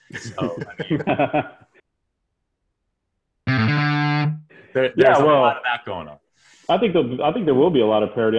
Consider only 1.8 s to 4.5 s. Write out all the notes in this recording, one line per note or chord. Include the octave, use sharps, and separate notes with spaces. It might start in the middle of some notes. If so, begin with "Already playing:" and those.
C3
A2
D3
D3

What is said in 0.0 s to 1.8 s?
So, I mean, there,